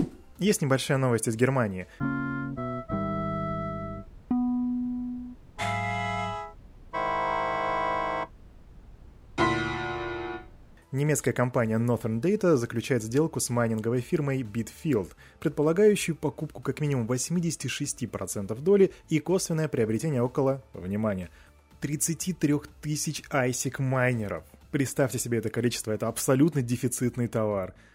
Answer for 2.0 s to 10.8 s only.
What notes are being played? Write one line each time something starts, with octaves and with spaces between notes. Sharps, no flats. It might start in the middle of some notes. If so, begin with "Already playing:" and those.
C#3 A#3 C#4 F4
B2 E5
G#1 D#3 G3 E5
B3
G#2 F#3 G#4 E5 F5 B5
G#2 D#3 E4 C5 B5 C#6
D2 A#2 E4 C6 B6